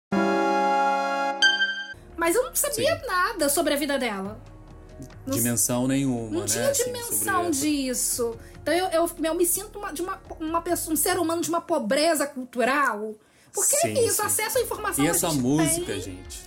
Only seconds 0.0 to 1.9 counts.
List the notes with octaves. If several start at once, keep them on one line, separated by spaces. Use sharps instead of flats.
G3 C#4 E4 F5 G#5
G6